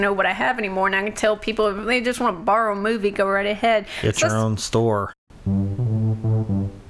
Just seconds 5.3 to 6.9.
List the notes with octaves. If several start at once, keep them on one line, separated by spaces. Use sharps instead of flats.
G2
B2
A2
A2
G2